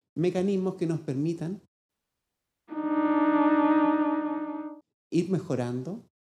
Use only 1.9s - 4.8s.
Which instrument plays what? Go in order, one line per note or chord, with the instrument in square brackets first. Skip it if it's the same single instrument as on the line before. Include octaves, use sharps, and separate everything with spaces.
[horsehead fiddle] D4 D#4